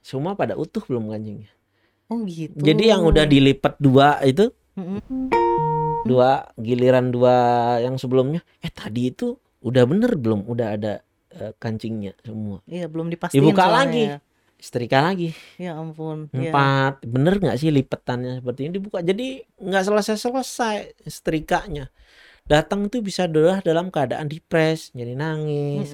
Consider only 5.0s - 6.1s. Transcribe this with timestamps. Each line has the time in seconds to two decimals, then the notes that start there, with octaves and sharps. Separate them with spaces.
5.10 C4
5.33 F4 A#4
5.58 D#3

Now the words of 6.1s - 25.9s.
dua giliran dua yang sebelumnya eh tadi itu udah bener belum? Udah ada uh, kancingnya semua. Iya belum dipastikan dibuka lagi. ya setrika lagi. Ya ampun. Iya. Empat. Ya. Bener nggak sih lipetannya seperti ini dibuka? Jadi nggak selesai-selesai setrikanya. Datang itu bisa adalah dalam keadaan depres, jadi nangis.